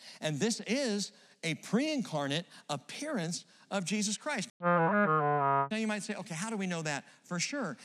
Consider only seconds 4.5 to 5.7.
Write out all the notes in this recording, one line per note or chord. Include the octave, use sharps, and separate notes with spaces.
F3
E3
G3
G#3
D#3
D3
C#3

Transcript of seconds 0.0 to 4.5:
And this is a pre incarnate appearance of Jesus Christ.